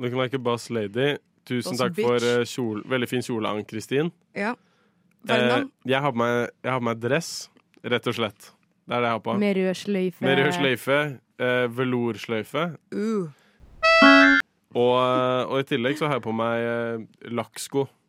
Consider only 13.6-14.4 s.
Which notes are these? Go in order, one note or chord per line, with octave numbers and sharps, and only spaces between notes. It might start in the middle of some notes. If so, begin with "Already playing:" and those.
E5
C#4 F6 F#6 G#6
G6 A6 C7